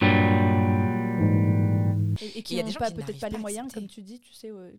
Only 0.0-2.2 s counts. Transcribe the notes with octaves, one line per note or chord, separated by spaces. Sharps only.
G2 A#2 F#3 G3
G#2 E3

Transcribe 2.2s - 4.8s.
Et, et qui n'ont pas peut-être pas les moyens, comme tu dis, tu sais, euh,